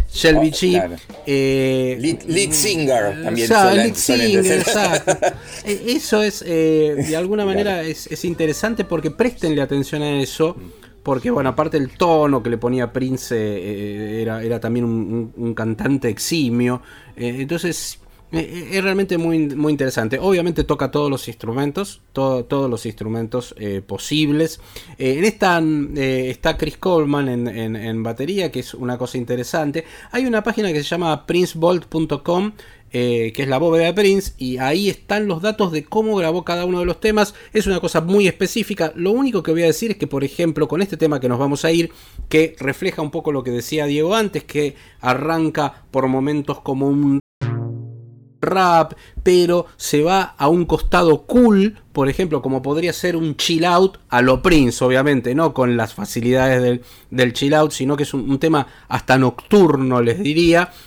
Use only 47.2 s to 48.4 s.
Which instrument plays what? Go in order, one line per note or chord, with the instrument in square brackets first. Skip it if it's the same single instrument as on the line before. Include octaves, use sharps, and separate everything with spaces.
[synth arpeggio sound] A#2 C#3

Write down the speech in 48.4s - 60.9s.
rap, pero se va a un costado cool, por ejemplo, como podría ser un chill out a lo Prince, obviamente, no con las facilidades del, del chill out, sino que es un, un tema hasta nocturno, les diría.